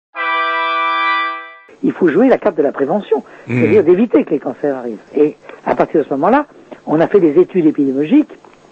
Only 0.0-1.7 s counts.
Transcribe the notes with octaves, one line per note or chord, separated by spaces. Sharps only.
E4 B4 E5 G5 B5 D6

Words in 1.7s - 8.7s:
il faut jouer la carte de la prévention, Mhm. c'est-à-dire d'éviter que les cancers arrivent. Et à partir de ce moment-là, on a fait des études épidémiologiques